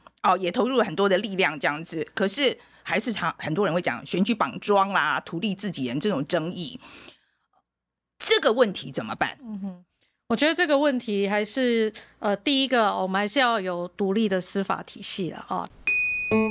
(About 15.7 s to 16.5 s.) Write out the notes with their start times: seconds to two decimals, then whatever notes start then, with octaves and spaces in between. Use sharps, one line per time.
15.87 D#7
16.31 A3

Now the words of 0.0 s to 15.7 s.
哦、嗯，也投入了很多的力量这样子，可是还是常很多人会讲选举绑桩啦、土地自己人这种争议，这个问题怎么办？嗯哼。我觉得这个问题还是呃，第一个我们还是要有独立的司法体系了啊。